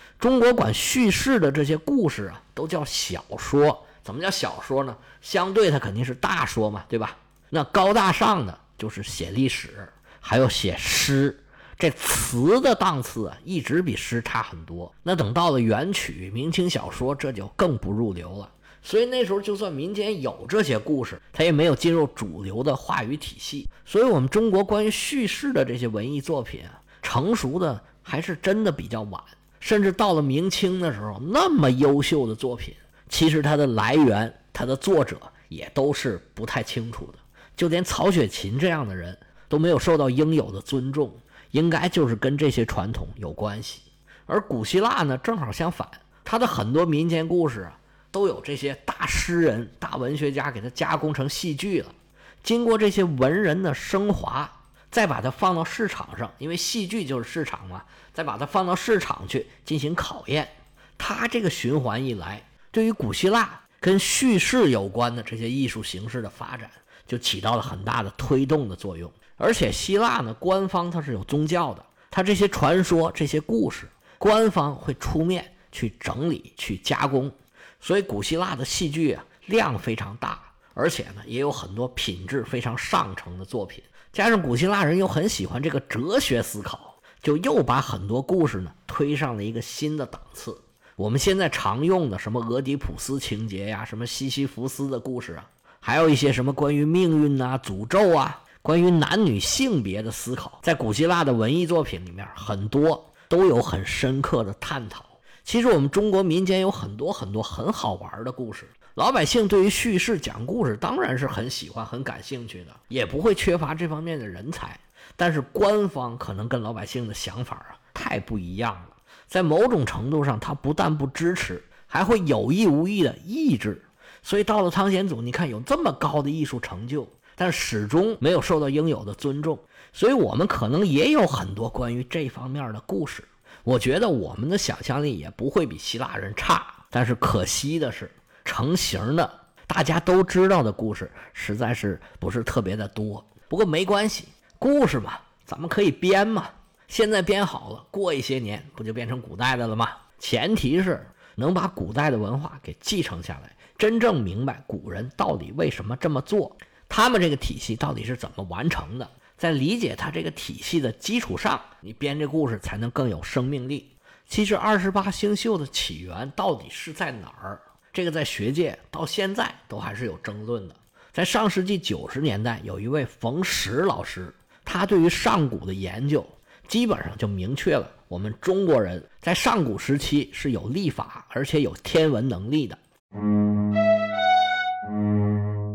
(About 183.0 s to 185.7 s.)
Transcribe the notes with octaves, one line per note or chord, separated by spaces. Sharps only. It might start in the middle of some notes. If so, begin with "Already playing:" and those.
G#2
E5
F#5
G#2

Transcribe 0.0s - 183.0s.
中国管叙事的这些故事啊，都叫小说。怎么叫小说呢？相对它肯定是大说嘛，对吧？那高大上的就是写历史，还有写诗。这词的档次啊，一直比诗差很多。那等到了元曲、明清小说，这就更不入流了。所以那时候，就算民间有这些故事，它也没有进入主流的话语体系。所以，我们中国关于叙事的这些文艺作品啊，成熟的还是真的比较晚。甚至到了明清的时候，那么优秀的作品，其实它的来源、它的作者也都是不太清楚的。就连曹雪芹这样的人都没有受到应有的尊重，应该就是跟这些传统有关系。而古希腊呢，正好相反，它的很多民间故事啊。都有这些大诗人、大文学家给它加工成戏剧了，经过这些文人的升华，再把它放到市场上，因为戏剧就是市场嘛，再把它放到市场去进行考验。它这个循环一来，对于古希腊跟叙事有关的这些艺术形式的发展，就起到了很大的推动的作用。而且希腊呢，官方它是有宗教的，它这些传说、这些故事，官方会出面去整理、去加工。所以，古希腊的戏剧啊量非常大，而且呢也有很多品质非常上乘的作品。加上古希腊人又很喜欢这个哲学思考，就又把很多故事呢推上了一个新的档次。我们现在常用的什么俄狄浦斯情节呀，什么西西弗斯的故事啊，还有一些什么关于命运呐、诅咒啊，关于男女性别的思考，在古希腊的文艺作品里面，很多都有很深刻的探讨。其实我们中国民间有很多很多很好玩的故事，老百姓对于叙事讲故事当然是很喜欢、很感兴趣的，也不会缺乏这方面的人才。但是官方可能跟老百姓的想法啊太不一样了，在某种程度上，他不但不支持，还会有意无意的抑制。所以到了汤显祖，你看有这么高的艺术成就，但始终没有受到应有的尊重。所以我们可能也有很多关于这方面的故事。我觉得我们的想象力也不会比希腊人差，但是可惜的是，成型的大家都知道的故事实在是不是特别的多。不过没关系，故事嘛，咱们可以编嘛。现在编好了，过一些年不就变成古代的了吗？前提是能把古代的文化给继承下来，真正明白古人到底为什么这么做，他们这个体系到底是怎么完成的。在理解它这个体系的基础上，你编这故事才能更有生命力。其实二十八星宿的起源到底是在哪儿？这个在学界到现在都还是有争论的。在上世纪九十年代，有一位冯石老师，他对于上古的研究基本上就明确了，我们中国人在上古时期是有历法，而且有天文能力的。